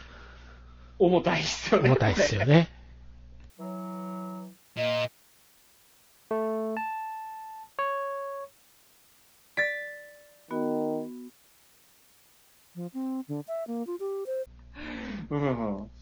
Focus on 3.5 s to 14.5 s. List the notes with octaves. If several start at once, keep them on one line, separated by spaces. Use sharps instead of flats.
E3 F#3
A#2 D#5
A3
A5
C#5
D5 A6 B6
D#3 B3 F#4
F3
C4
D3
E5
A#3
F4
G4
C5